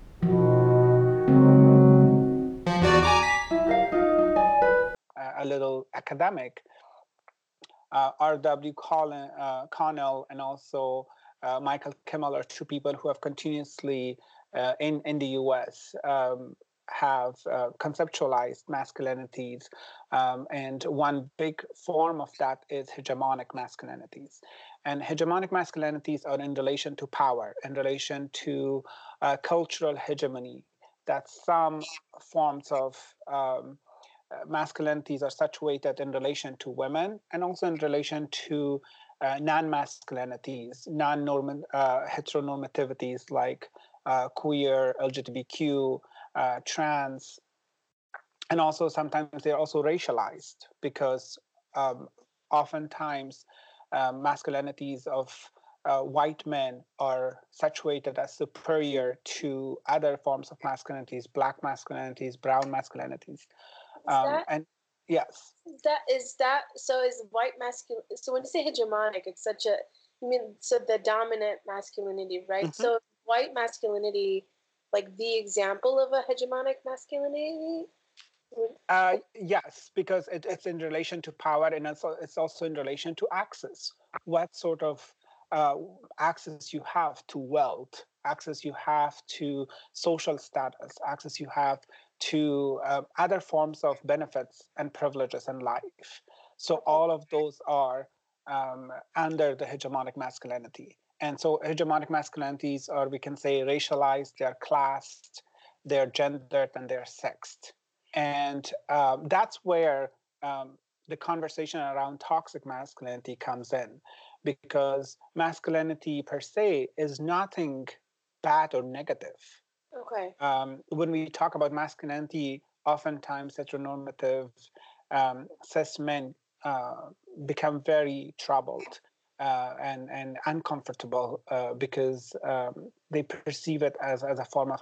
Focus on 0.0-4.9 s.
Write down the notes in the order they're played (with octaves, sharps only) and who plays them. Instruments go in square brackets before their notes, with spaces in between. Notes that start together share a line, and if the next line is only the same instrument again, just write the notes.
[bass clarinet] B2 [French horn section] D#3 F#4 [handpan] F3
[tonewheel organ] C#3 G#3 [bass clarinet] F#3 [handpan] C4
[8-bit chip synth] F3
E2 F#4 D5
G#5 A#5 D6
B6
[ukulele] E4
G4 A#4 F5
D#4 F4
D#4
D5 G#5
B4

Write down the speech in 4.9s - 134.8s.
uh, a little academic, uh, R.W. Uh, Connell and also uh, Michael Kimmel are two people who have continuously uh, in in the U.S. Um, have uh, conceptualized masculinities, um, and one big form of that is hegemonic masculinities. And hegemonic masculinities are in relation to power, in relation to uh, cultural hegemony. That some forms of um, uh, masculinities are situated in relation to women and also in relation to uh, non-masculinities, non-norm uh, heteronormativities like uh, queer, LGBTQ, uh, trans, and also sometimes they're also racialized because um, oftentimes um, masculinities of uh, white men are situated as superior to other forms of masculinities, black masculinities, brown masculinities. Um, that, and yes. That is that. So is white masculine. So when you say hegemonic, it's such a. You mean so the dominant masculinity, right? Mm-hmm. So white masculinity, like the example of a hegemonic masculinity. Uh, yes, because it, it's in relation to power and it's, it's also in relation to access. What sort of uh, access you have to wealth, access you have to social status, access you have to uh, other forms of benefits and privileges in life. So all of those are um, under the hegemonic masculinity. And so hegemonic masculinities are, we can say, racialized, they're classed, they're gendered, and they're sexed. And um, that's where um, the conversation around toxic masculinity comes in, because masculinity per se is nothing bad or negative. Okay. Um, when we talk about masculinity, oftentimes heteronormative um, cis men uh, become very troubled uh, and and uncomfortable uh, because um, they perceive it as, as a form of